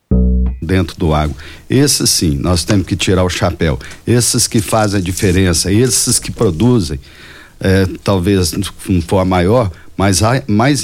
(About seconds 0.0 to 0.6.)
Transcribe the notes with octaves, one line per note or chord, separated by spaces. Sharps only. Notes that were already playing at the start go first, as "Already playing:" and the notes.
B1